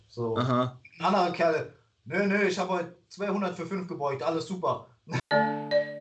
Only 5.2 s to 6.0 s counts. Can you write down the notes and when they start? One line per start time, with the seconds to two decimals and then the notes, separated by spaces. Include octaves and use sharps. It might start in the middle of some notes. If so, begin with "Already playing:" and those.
5.31 D3 A3 D4 D5
5.71 D5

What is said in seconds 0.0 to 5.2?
So. Aha. Andere Kerle, nö, nö, ich habe heute 200 für 5 gebeugt, alles super.